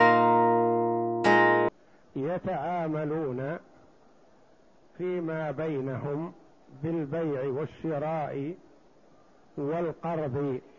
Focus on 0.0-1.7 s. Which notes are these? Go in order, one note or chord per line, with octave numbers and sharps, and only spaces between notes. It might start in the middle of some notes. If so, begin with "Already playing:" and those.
Already playing: A#2 A#3 D#4
A#2 G#3 D#4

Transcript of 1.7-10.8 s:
يتعاملون فيما بينهم بالبيع والشراء والقرض